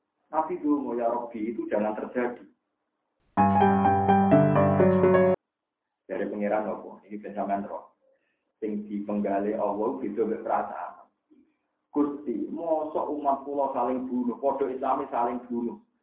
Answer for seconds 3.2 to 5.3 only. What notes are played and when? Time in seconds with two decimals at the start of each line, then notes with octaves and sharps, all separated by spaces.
3.37 G2 G#5
3.55 G#5
3.61 G3 G5
3.85 G2 G5
4.08 G3 G5
4.31 D3 E5
4.55 G2 D5
4.79 F#3 D5
5.03 F#3
5.14 C#5